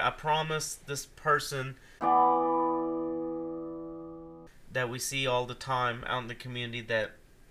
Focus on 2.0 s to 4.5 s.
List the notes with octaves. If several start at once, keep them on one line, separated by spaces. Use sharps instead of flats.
E3 B3 D5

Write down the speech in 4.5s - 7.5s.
that we see all the time out in the community that